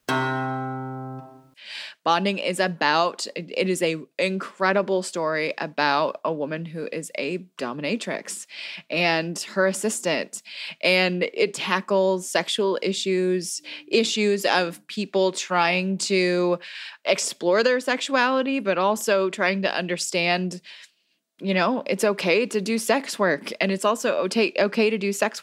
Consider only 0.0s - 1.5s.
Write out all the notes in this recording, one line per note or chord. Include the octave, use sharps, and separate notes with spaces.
C3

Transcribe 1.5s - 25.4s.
Bonding is about, it is a incredible story about a woman who is a dominatrix and her assistant, and it tackles sexual issues, issues of people trying to explore their sexuality, but also trying to understand you know it's okay to do sex work and it's also okay, to do sex